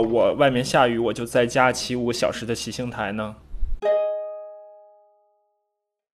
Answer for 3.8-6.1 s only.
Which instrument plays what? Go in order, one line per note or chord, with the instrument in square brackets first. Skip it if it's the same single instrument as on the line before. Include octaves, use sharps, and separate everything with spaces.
[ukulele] G#4 D#5